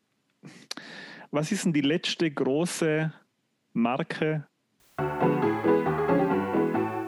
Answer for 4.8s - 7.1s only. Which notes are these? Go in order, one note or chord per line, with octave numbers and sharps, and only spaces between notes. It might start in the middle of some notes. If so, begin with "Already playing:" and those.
D2 F#4
D3 F3 G#3 B3 F#4
A2 G#4
E3 G#3 B3
D#2 G4
G#4
D3 F3 G#3 C#4 G#4
G4
G2 F#4
E3 G#3 B3
A2 F#4